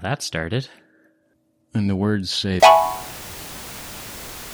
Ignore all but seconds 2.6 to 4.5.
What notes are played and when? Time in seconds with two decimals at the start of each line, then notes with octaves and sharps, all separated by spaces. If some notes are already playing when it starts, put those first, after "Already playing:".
2.63 E5 F#5 G#5 A5 B5 C#6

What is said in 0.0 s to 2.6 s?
that started. And the words say